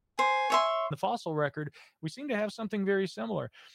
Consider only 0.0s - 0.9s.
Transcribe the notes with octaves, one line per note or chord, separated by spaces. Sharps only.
C5 G#5
C#5 E5 C6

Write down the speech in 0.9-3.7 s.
the fossil record we seem to have something very similar